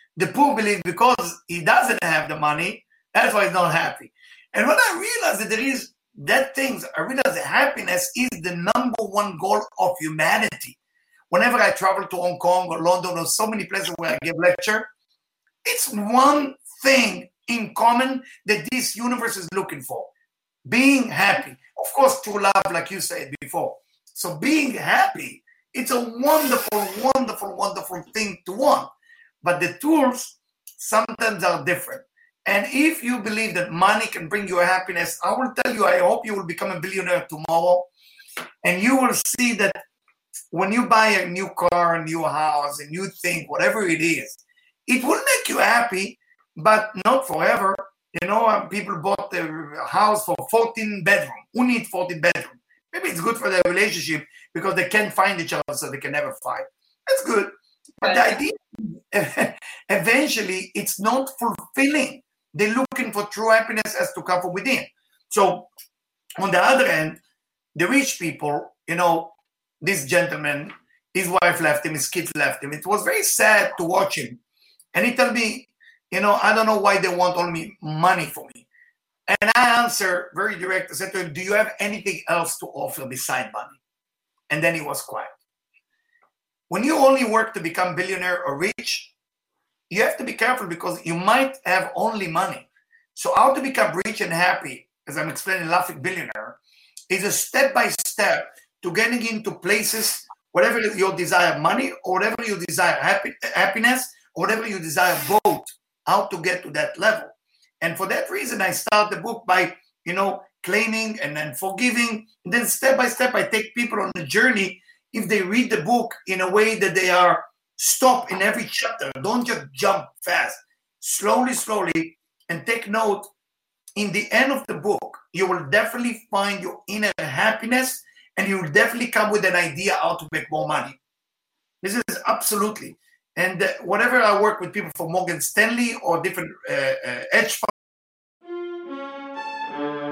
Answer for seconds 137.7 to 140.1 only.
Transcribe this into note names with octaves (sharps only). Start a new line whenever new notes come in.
F4
C#4
A5
D3